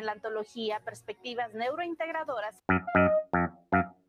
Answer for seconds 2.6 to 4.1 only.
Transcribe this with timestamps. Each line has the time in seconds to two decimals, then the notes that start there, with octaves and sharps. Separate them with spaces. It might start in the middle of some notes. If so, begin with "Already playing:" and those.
2.69 F#2
2.87 F5
2.95 F#2 D#5
3.33 F2
3.72 F#2 F5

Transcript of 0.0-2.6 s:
en la antología Perspectivas Neurointegradoras